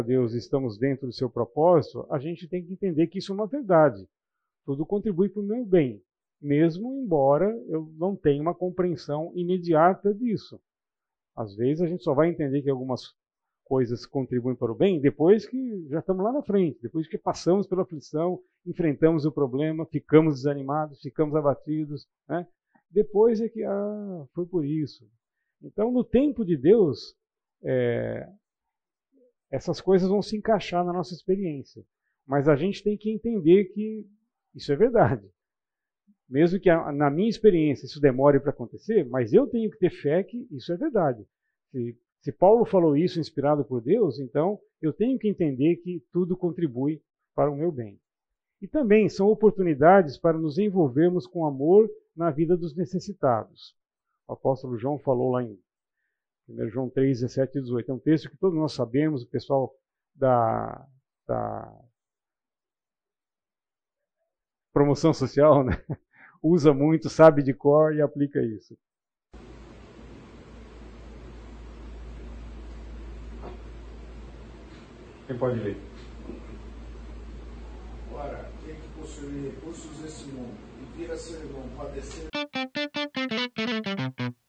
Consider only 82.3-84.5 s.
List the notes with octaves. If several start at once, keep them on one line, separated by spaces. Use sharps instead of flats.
D4
C4
D4
D4
C4
A3
B3
A3
B3
A3
G3
C3
B2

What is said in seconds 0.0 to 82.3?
Deus e estamos dentro do seu propósito, a gente tem que entender que isso é uma verdade. Tudo contribui para o meu bem, mesmo embora eu não tenha uma compreensão imediata disso. Às vezes a gente só vai entender que algumas coisas contribuem para o bem depois que já estamos lá na frente, depois que passamos pela aflição, enfrentamos o problema, ficamos desanimados, ficamos abatidos. Né? Depois é que, ah, foi por isso. Então, no tempo de Deus, é, essas coisas vão se encaixar na nossa experiência. Mas a gente tem que entender que isso é verdade. Mesmo que na minha experiência isso demore para acontecer, mas eu tenho que ter fé que isso é verdade. Se, se Paulo falou isso inspirado por Deus, então eu tenho que entender que tudo contribui para o meu bem. E também são oportunidades para nos envolvermos com amor na vida dos necessitados. O apóstolo João falou lá em 1 João 3, 17 e 18. É um texto que todos nós sabemos, o pessoal da, da promoção social né? usa muito, sabe de cor e aplica isso. Quem pode ler? Ora, quem que possui recursos desse mundo e vir a seu irmão padecer